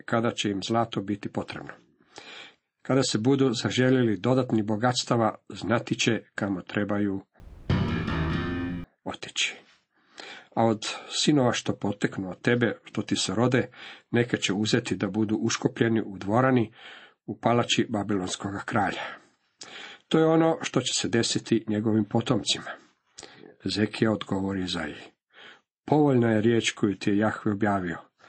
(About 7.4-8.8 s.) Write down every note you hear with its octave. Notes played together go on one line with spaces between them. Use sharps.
F#2 A#2 D#3 G3
A1 D2
A1 D#2 A2
F2 A2